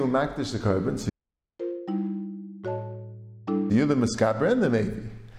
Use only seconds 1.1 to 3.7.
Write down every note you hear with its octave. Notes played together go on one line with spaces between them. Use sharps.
F4 A#4 C5
G3 D#4 E4
A2 F#4 C#5 D#5 A5
G3 D4 E4 A4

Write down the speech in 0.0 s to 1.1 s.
were Makdish the korban, so